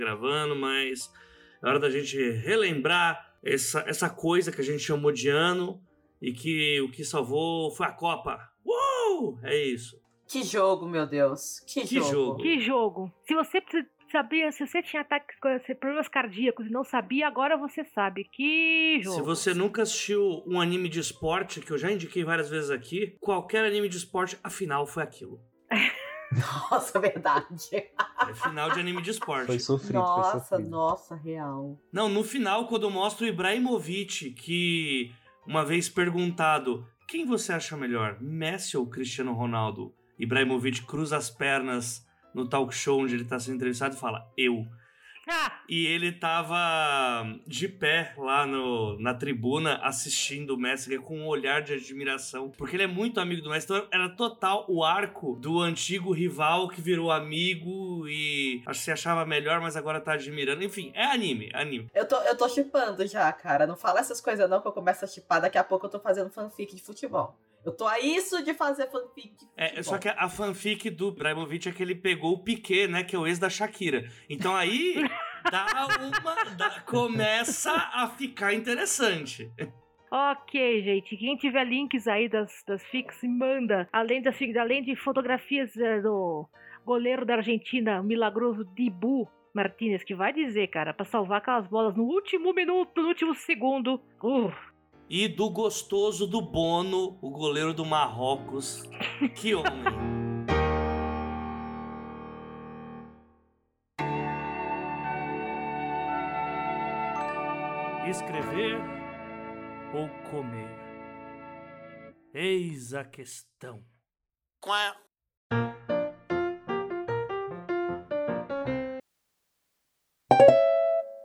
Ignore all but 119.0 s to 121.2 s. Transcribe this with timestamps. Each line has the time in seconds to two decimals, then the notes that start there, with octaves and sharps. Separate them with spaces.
120.31 G5
120.40 C#5
120.48 E5